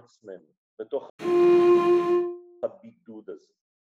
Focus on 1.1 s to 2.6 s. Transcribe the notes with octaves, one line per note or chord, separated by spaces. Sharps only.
F4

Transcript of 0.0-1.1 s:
עצמנו בתוך